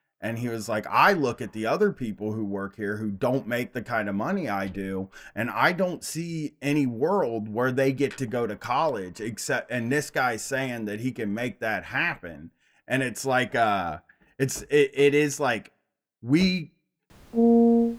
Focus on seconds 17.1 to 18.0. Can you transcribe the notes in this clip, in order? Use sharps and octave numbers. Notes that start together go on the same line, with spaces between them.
A#3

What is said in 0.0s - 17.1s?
And he was like, I look at the other people who work here who don't make the kind of money I do, and I don't see any world where they get to go to college except and this guy's saying that he can make that happen. And it's like uh it's it, it is like we